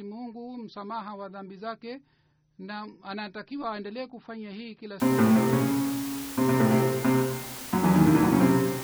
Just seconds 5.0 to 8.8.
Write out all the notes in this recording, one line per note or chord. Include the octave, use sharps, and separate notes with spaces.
C3 C4
A2 A3
C3 C4
C#3 C#4
C3 C4
C3 C4
A2 A3
C3 C4
C3 C4
F#2 F#3
E2 E3
D#2 D#3
D#2 D#3
E2 E3
F#2 F#3
C#3 C#4
C3 C4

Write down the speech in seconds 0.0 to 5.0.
mungu msamaha wa dhambi zake na anatakiwa aendelee kufanya hii kila